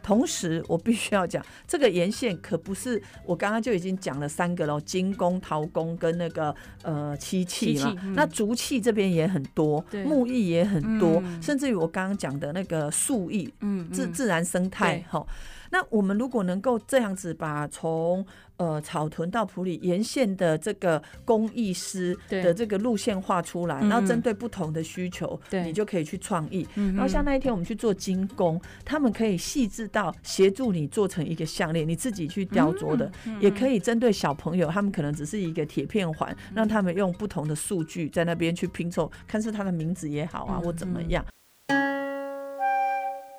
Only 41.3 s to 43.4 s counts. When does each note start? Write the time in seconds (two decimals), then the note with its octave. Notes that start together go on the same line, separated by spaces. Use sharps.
41.69 C#4
42.59 G5